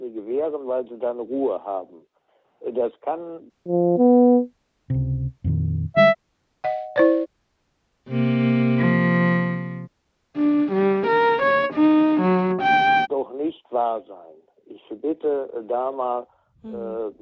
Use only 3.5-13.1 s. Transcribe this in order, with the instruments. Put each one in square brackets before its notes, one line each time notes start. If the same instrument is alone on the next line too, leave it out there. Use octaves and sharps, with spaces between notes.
[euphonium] F3
B3
[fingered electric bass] C#2 C3
F2 A#2 D#3
[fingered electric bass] D3 G3 G#3 [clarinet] E5
[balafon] D#5 F#5
E4 C5 D5
[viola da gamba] C3 A#3
[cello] F3
[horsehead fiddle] D4
G3
A#4
C#5
D#4
F#3
G5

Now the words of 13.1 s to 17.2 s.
doch nicht wahr sein. Ich bitte äh, da mal mhm. äh,